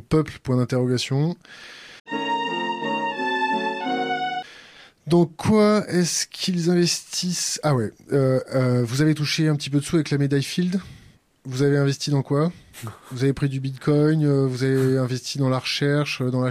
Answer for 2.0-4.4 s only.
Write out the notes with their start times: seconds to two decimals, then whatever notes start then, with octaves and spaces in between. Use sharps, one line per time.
2.11 D#3 A3 C#4 A#5
2.45 F3 A3 C4
2.81 D#3 A3 C#4 A#5
3.14 F#3 C4 A5
3.49 F#3 A3 C#4
3.84 D#3 F#3 C4 F#5